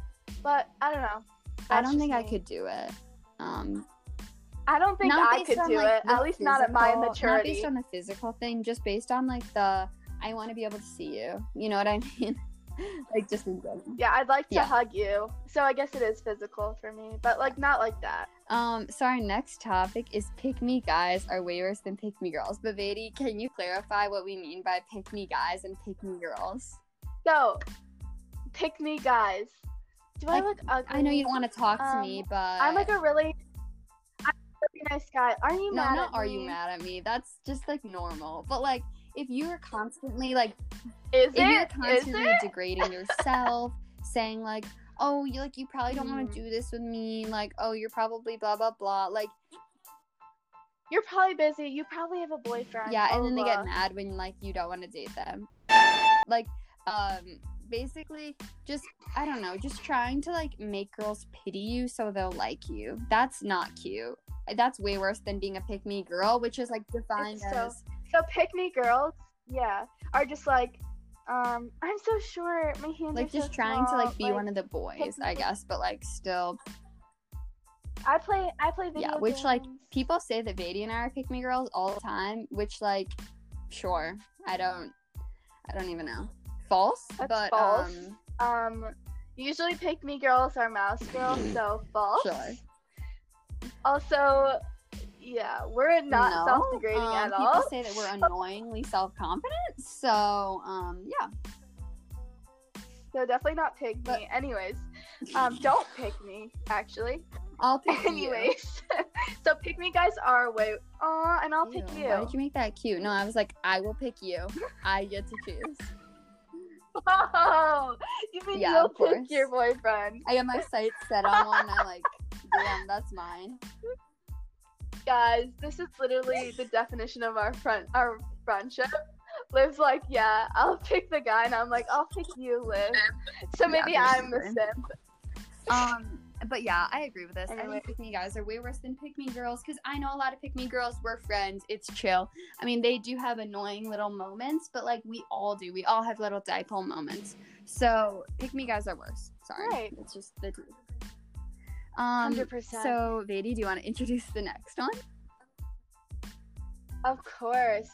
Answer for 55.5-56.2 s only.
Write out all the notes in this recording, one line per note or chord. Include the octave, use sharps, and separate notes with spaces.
A5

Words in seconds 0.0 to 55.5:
But I don't know. I don't think just I could do it. Um, I don't think I could on, do like, it. At least not at my physical- Not maturity. based on the physical thing, just based on like the I want to be able to see you. You know what I mean? like just in general. yeah, I'd like to Yeah. hug you. So I guess it is physical for me, but like not like that. Um, so our next topic is pick me guys are way worse than pick me girls. But Vedi, can you clarify what we mean by pick me guys and pick me girls? So, pick me guys. Do I look ugly? I know you don't want to talk to me, Um, but I'm like a really, I'm a really nice guy. Are you no, mad not at are me? you mad at me? That's just like normal. But like if you are constantly like Is if you're it? Is constantly it? degrading yourself, saying like, "Oh, you like you probably don't want Mhm. to do this with me," like, "Oh, you're probably blah blah blah," like, You're probably busy. You probably have a boyfriend. yeah, and blah, then they get mad when like you don't want to date them,